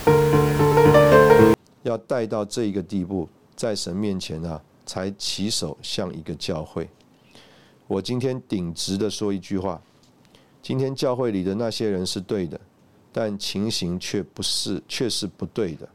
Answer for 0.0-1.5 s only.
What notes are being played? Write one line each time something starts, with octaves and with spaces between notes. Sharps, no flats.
D2 A#4
D2
D2 A4
A4
A#4
D2
D5
A3 C5
A#4
A2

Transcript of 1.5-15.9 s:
要带到这一个地步，在神面前啊，才起手像一个教会。”我今天顶直的说一句话：今天教会里的那些人是对的，但情形却不是，却是不对的。